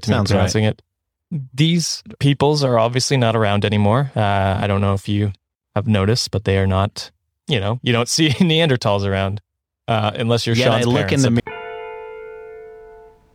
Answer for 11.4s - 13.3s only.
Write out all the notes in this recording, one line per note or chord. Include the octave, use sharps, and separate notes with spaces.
A4 B4 F5